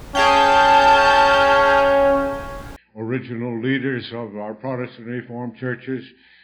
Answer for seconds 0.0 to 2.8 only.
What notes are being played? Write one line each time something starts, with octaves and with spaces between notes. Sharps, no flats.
C#4 G#4 F5 G5 A5 G6